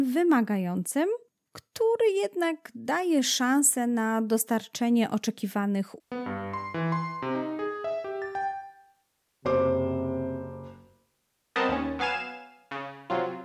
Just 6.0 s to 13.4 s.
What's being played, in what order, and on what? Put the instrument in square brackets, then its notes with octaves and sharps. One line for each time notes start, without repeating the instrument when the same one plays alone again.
[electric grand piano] B3
G2
C6
E3
C6
C3
D#4
G#4
E5
G4
A6
G5
[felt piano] F#1 C5 D6 [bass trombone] C3
[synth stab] G3 B3 C4 A#4 D#5 A5
D#2 C#4
F#3 B3 F5 G#5 E7
C#3
C3 F#3 F4